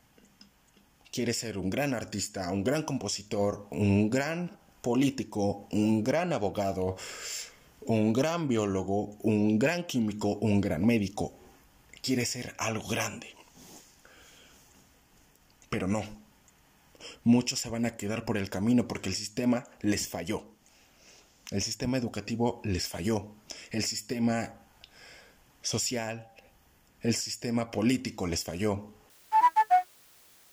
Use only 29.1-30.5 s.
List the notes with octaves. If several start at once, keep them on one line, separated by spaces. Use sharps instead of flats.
A5
B5
A5
F#5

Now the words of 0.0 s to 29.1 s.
quiere ser un gran artista, un gran compositor, un gran político, un gran abogado, un gran biólogo, un gran químico, un gran médico. Quiere ser algo grande. Pero no. Muchos se van a quedar por el camino porque el sistema les falló. El sistema educativo les falló. El sistema social, el sistema político les falló.